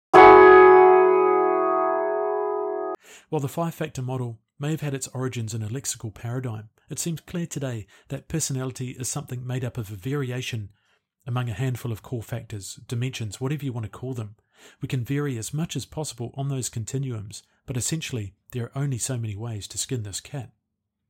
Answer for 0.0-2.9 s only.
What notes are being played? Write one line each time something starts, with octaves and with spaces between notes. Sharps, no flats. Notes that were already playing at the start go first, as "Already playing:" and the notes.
F#3 E4 G#4 F#5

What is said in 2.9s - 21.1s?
While the five factor model may have had its origins in a lexical paradigm, it seems clear today that personality is something made up of a variation among a handful of core factors, dimensions, whatever you want to call them. We can vary as much as possible on those continuums, but essentially there are only so many ways to skin this cat.